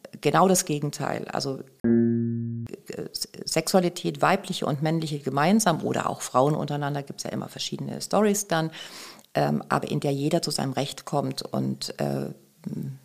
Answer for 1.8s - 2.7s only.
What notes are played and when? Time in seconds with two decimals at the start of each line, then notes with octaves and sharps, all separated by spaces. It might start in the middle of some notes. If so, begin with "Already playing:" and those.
1.84 A#2